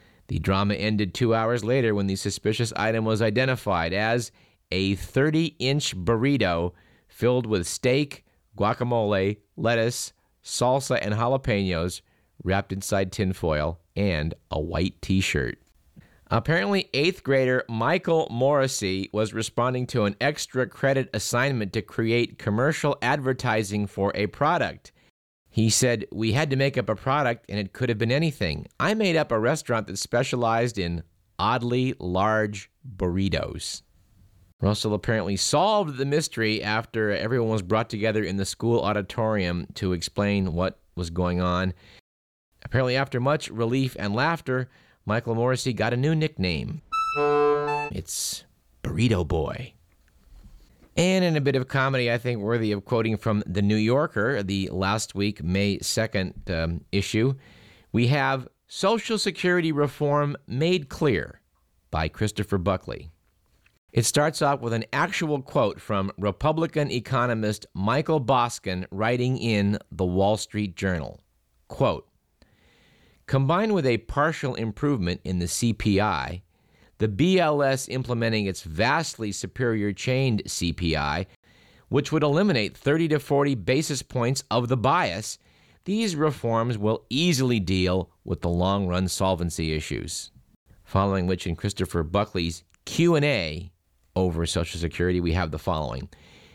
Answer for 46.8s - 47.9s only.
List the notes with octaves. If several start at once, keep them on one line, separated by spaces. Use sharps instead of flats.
E6
D3
A5